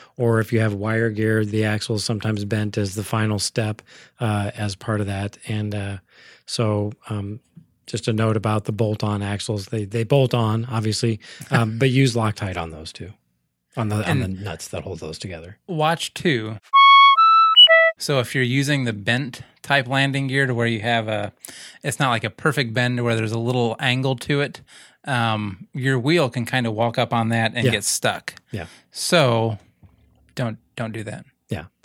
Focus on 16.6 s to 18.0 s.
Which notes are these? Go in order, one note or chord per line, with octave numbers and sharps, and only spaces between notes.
C#6
E6
F#7
E5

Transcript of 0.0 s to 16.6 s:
or if you have wire gear the axle is sometimes bent as the final step uh, as part of that. And uh, so um, just a note about the bolt-on axles they, they bolt on obviously um, but use loctite on those too on the and on the nuts that hold those together. Watch too.